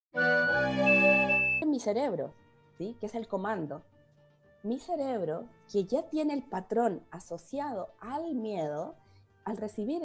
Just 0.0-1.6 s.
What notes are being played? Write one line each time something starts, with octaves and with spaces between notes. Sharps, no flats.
E3 B3 D5 F#6
C2 D5 G#5
E7
E7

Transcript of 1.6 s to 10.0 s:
en mi cerebro? ¿Sí? Que es el comando mi cerebro, que ya tiene el patrón asociado al miedo, al recibir